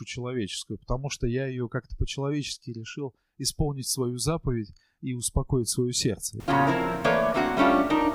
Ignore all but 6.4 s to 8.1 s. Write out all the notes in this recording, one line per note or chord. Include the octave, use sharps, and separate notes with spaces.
A#2 C#3 F#3 B3 C#4 F4
F3 C4 E4 A#4
E3 A3 A#3 B4 C#5 D5
A3 A#3 C4 D4 F#4 F#5
G3 A3 C#4 D4 F4
D4 D#4 A#4